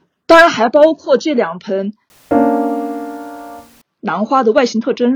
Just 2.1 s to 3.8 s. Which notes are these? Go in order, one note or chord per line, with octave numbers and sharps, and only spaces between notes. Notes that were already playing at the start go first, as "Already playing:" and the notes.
A#3 C#4 D4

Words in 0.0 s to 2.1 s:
当然还包括这两盆